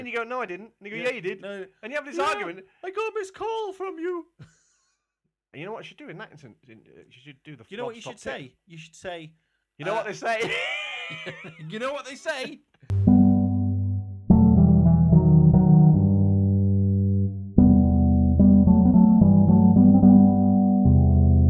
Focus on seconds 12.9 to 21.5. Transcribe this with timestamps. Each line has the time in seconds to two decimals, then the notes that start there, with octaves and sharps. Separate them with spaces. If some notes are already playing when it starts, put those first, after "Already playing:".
Already playing: G2
13.07 G3 B3
14.30 E2 B2 F#3 A3
14.57 E3 G3
14.85 E3
15.12 D#3 F#3
15.53 D#3 F#3
15.93 G2
17.57 E2 C3 G3 B3
18.39 G3 B3
18.67 F#3 A3
18.85 B3
18.94 F#3 A3
19.21 G2 E3 G3
19.48 F#3 A3
19.76 G3 B3
19.94 C4
20.03 G3 B3
20.85 E2 C3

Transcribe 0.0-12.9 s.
then you go, no, I didn't. And you go, yeah, you did. No. And you have this Yeah, argument. I got a missed call from you. And you know what you should do in that instance? In- uh, You should do the. You know what you stop should tip. say? You should say. You know uh, what they say? you know what they say?